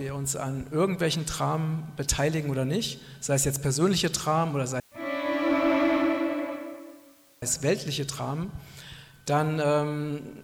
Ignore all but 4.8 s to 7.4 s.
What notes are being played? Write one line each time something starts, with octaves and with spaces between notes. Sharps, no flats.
C#4 D4 E4